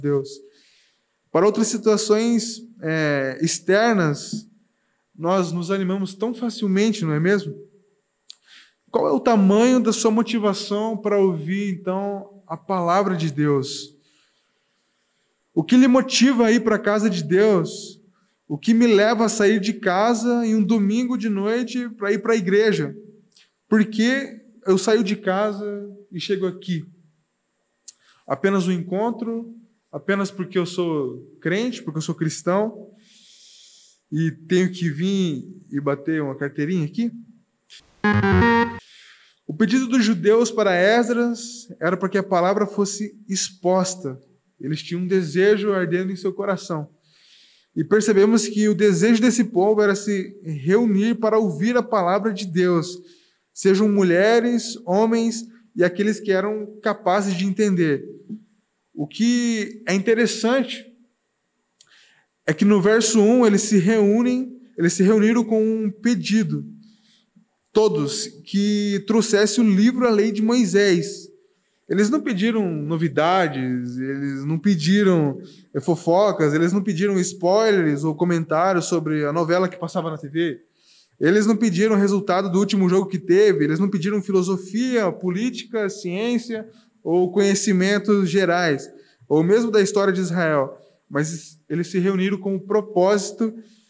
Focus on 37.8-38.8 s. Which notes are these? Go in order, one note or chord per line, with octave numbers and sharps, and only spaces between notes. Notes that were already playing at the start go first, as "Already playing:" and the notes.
G#3
G#2
G3
F#2
A#3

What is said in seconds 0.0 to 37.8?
Deus. Para outras situações é, externas, nós nos animamos tão facilmente, não é mesmo? Qual é o tamanho da sua motivação para ouvir, então, a palavra de Deus? O que lhe motiva a ir para a casa de Deus? O que me leva a sair de casa em um domingo de noite para ir para a igreja? Por que eu saio de casa e chego aqui? Apenas um encontro? Apenas porque eu sou crente, porque eu sou cristão? E tenho que vir e bater uma carteirinha aqui?